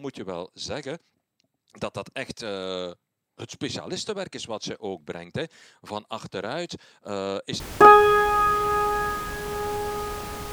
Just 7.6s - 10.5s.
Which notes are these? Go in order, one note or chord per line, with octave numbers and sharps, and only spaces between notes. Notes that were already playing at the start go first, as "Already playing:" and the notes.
G#4 G#5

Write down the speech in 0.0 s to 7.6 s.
moet je wel zeggen dat dat echt uh, het specialistenwerk is wat zij ook brengt. Hè. Van achteruit uh, is